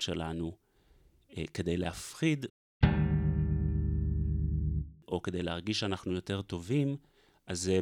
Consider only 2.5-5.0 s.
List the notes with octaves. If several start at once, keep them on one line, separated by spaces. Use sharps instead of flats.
G#1 D2 D#3 G3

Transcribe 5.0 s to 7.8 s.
או כדי להרגיש שאנחנו יותר טובים, אז זה